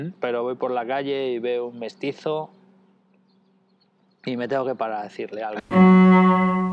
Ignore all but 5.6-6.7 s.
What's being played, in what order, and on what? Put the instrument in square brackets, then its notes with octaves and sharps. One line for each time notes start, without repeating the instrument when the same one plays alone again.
[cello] F#3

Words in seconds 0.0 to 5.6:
pero voy por la calle y veo un mestizo y me tengo que parar a decirle algo.